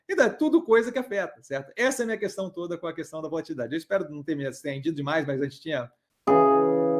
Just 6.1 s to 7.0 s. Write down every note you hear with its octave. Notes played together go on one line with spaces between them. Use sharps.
C#3 E3 G#4